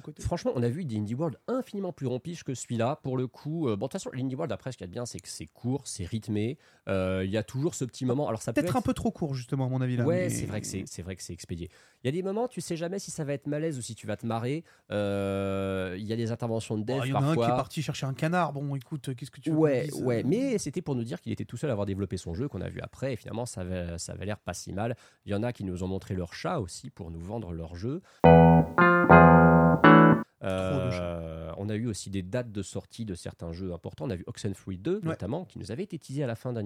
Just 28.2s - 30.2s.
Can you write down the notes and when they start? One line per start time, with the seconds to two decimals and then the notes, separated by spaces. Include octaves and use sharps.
28.24 E2 B4
28.78 F3 F4
29.10 E2 F3 G#4
29.84 E3 A3 D4 F#4 C#5 F#5